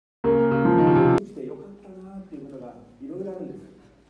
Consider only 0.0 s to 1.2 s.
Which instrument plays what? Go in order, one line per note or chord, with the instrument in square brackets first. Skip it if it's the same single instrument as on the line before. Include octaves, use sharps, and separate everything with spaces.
[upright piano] C#3 [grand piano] A#3
[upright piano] C#3
[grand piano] F3
[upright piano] D#3
C#3
C3